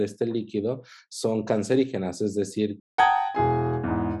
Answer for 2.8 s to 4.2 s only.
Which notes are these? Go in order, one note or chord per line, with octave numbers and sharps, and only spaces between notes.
F#5 G5 A5 A#5 D#6 G#6
E1 G#4 G#5
E2 G#2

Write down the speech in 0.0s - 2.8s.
de este líquido son cancerígenas, es decir,